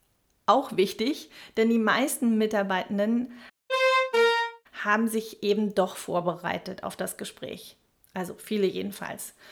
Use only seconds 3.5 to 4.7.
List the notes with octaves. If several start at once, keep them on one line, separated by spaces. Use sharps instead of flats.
C5
A#4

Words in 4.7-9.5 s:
haben sich eben doch vorbereitet auf das Gespräch. Also viele jedenfalls.